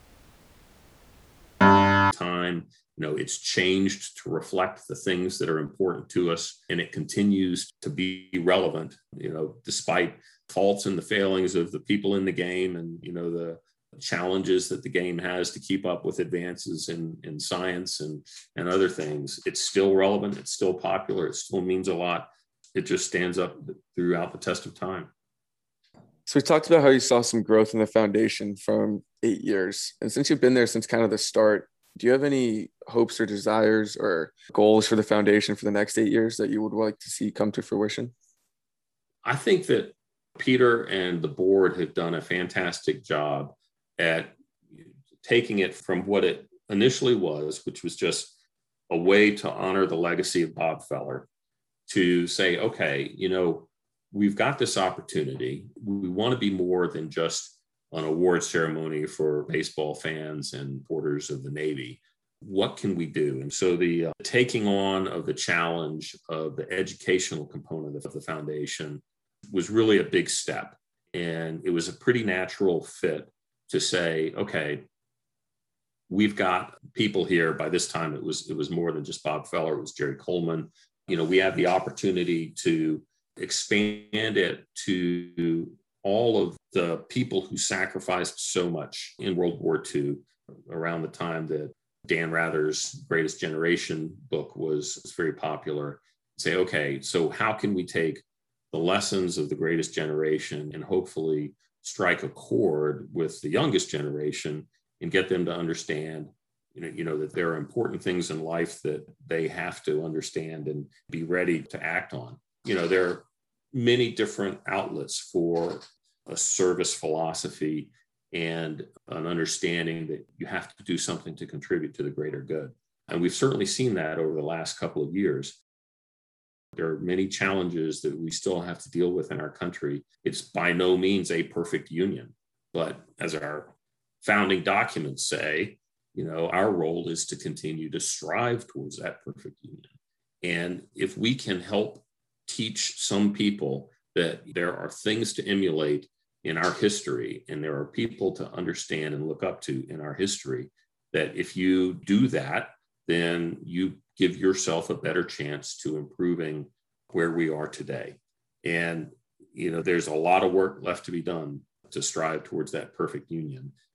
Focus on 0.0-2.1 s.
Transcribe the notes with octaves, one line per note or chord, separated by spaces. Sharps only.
G2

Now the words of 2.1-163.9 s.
time. You know it's changed to reflect the things that are important to us. And it continues to be relevant you know despite faults and the failings of the people in the game and you know the challenges that the game has to keep up with advances in, in science and, and other things. It's still relevant. It's still popular. It still means a lot. It just stands up throughout the test of time so we talked about how you saw some growth in the foundation from eight years and since you've been there since kind of the start do you have any hopes or desires or goals for the foundation for the next eight years that you would like to see come to fruition? I think that Peter and the board have done a fantastic job at taking it from what it initially was, which was just a way to honor the legacy of Bob Feller, to say, okay, you know, we've got this opportunity. We want to be more than just an award ceremony for baseball fans and porters of the Navy. What can we do? And so the uh, taking on of the challenge of the educational component of the foundation was really a big step. And it was a pretty natural fit to say, okay, we've got people here. By this time, it was it was more than just Bob Feller. It was Jerry Coleman. You know, we have the opportunity to expand it to all of the people who sacrificed so much in World War II around the time that Dan Rather's Greatest Generation book was, was very popular. Say, okay, so how can we take the lessons of the greatest generation and hopefully strike a chord with the youngest generation and get them to understand you know, you know that there are important things in life that they have to understand and be ready to act on. You know, there are many different outlets for a service philosophy and an understanding that you have to do something to contribute to the greater good. And we've certainly seen that over the last couple of years. There are many challenges that we still have to deal with in our country. It's by no means a perfect union, but as our founding documents say, you know, our role is to continue to strive towards that perfect union. And if we can help teach some people that there are things to emulate in our history, and there are people to understand and look up to in our history, that if you do that, then you give yourself a better chance to improving where we are today. And, you know, there's a lot of work left to be done to strive towards that perfect union.